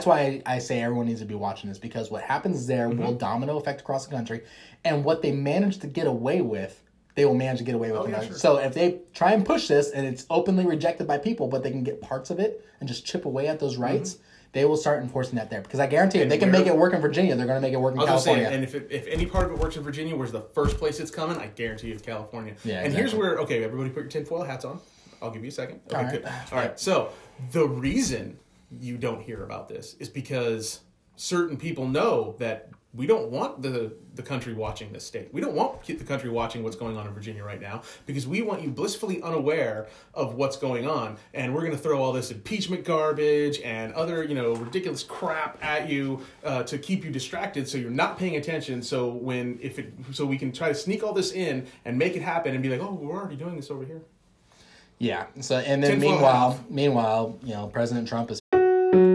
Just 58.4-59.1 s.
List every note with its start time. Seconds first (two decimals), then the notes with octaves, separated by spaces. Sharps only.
58.53 F#4
58.93 F#3